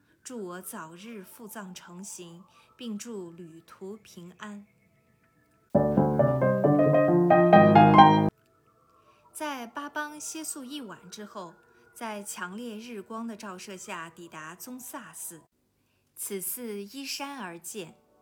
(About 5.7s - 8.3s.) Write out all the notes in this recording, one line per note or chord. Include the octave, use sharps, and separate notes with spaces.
D2 D5
D2 C5
C3 D5
G3 C5 D#5
D3 D5
C5 D#5
D3
C5 D#5
F3
F3 D#5 G5
G#1 D#5 G5
D#3 F5 G#5
C6
G#1 G5 A#5